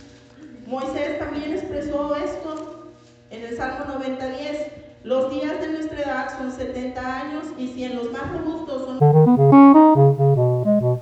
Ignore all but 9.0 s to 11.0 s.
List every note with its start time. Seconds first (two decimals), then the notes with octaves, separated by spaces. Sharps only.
9.01 D3
9.13 D#3
9.26 B3
9.37 C#3
9.52 C#4
9.74 D#4
9.96 C#3
10.16 C#3
10.36 B2
10.65 G#3
10.81 B2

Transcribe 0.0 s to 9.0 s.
Moisés también expresó esto en el Salmo 90.10. Los días de nuestra edad son 70 años y si en los más robustos son